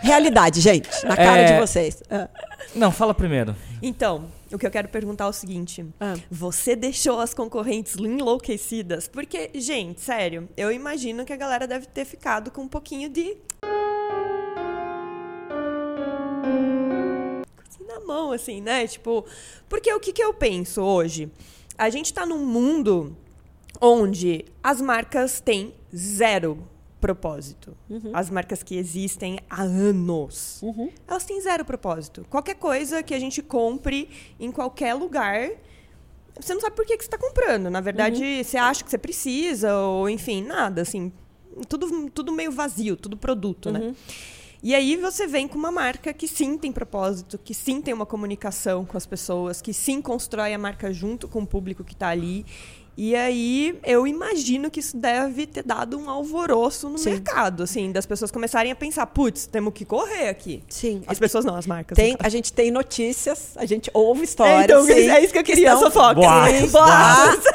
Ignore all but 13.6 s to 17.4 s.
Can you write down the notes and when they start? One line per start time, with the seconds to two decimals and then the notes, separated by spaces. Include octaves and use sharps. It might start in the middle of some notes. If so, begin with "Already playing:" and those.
13.63 G#4
14.10 G4
14.57 F4
15.50 D4
15.97 C#4
16.44 C4
16.91 F#4